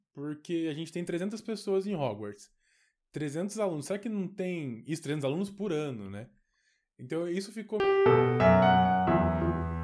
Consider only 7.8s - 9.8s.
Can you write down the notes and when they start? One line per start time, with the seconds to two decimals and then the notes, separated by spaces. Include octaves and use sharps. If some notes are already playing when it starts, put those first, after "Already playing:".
Already playing: G4
8.06 B2 A4
8.40 F#2 E5
8.62 F#5
8.74 F#2
8.85 F#5
9.07 E2 E5
9.42 E2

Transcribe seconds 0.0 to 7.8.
Porque a gente tem 300 pessoas em Hogwarts. 300 alunos. Será que não tem. Isso, 300 alunos por ano, né? Então isso ficou